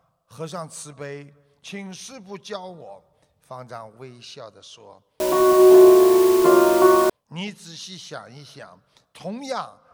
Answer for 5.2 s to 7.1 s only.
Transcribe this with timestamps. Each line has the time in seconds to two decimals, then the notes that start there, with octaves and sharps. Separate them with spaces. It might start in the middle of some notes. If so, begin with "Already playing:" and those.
Already playing: F#3 B3 D#4
5.32 F#4
5.51 F#4
5.70 A3 D4 F4
6.44 F#3 A#3 D#4 F4
6.81 F#4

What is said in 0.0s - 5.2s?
和尚慈悲，请师傅教我。”方丈微笑着说